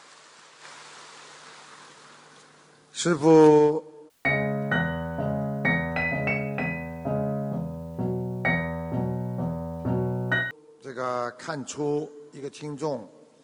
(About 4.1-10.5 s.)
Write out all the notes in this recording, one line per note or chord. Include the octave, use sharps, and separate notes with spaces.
C#3 G#3 A#6 C#7
E2 F#6 A#6
C#3 G#3
E2 A#6 C#7
B6 D#7
C#3 G#3
C#7 E7
E2 B6 D#7
C#3 G#3
E2
B2 F#3
E2 A#6 C#7
B2 F#3
E2
B2 F#3
F#6 A#6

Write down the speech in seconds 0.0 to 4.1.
师傅，